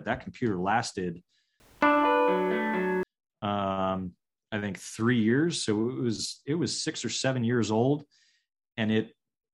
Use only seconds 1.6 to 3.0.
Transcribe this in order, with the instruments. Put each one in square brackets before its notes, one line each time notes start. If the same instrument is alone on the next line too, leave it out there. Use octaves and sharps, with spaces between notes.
[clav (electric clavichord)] D4 [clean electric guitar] E4
[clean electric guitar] B4
F#3
A3
F#3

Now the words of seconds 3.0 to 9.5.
um I think 3 years, so it was it was 6 or 7 years old and it